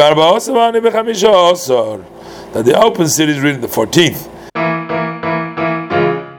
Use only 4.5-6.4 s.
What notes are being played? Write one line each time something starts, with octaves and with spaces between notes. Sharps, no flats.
E3 A#3 E4
E3 A#3 E4
E3 A#3 E4
E3 A#3 E4
C#3 E3 G#3 C#4 F4